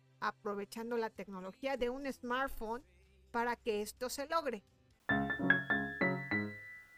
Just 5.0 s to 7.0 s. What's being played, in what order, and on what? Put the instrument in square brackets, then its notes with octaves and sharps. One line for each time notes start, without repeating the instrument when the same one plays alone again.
[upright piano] C#2 A6
A6
C#3 F#3 C#4
G#6
C#2 A6
C#3 F#3 C#4 B6
G#2 B6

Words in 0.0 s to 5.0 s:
aprovechando la tecnología de un smartphone para que esto se logre.